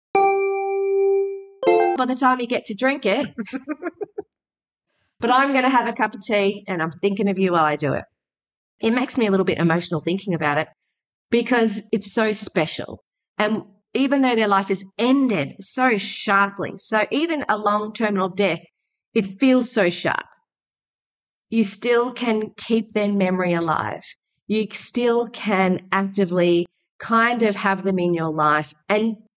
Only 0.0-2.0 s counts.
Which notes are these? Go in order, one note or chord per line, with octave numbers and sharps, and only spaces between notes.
G4
C5
F4 A4
G5